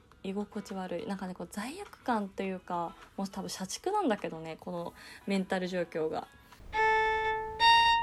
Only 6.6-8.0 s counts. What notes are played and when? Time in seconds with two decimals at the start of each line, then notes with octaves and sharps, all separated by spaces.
6.74 A4
7.60 A#5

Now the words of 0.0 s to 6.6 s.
居心地悪いなんかねこう罪悪感というかもう多分社畜なんだけどねこのメンタル状況が。